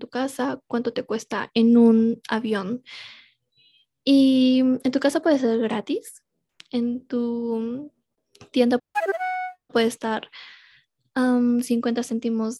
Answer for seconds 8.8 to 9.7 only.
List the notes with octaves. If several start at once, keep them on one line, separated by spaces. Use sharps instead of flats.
G#5
E5
G4
E5
F#5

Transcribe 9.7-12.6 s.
puede estar 50 céntimos